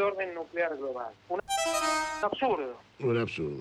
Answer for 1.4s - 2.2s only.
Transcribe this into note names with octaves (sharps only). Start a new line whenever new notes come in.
G5
E5
E4
D#5
D#4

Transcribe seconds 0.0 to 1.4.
orden nuclear global, un